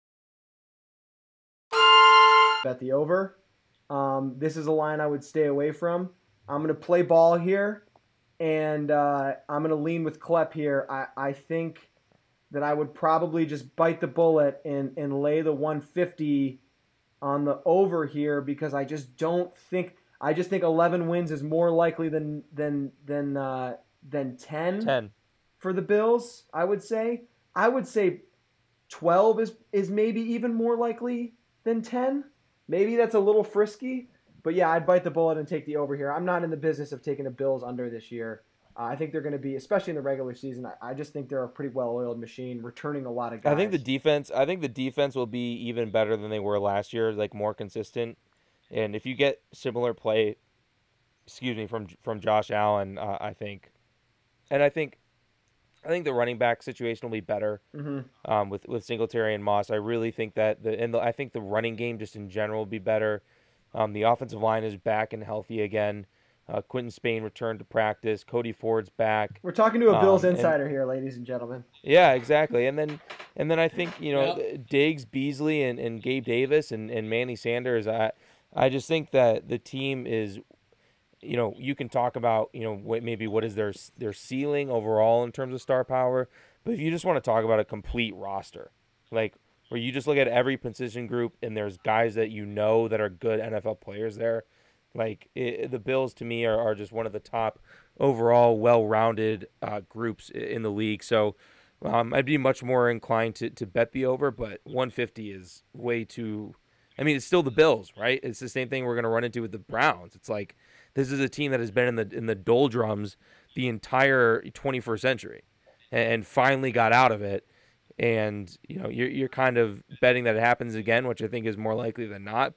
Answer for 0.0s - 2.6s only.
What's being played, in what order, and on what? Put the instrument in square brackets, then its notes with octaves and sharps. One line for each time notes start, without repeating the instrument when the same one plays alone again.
[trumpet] A4 [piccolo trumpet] C6 [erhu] F6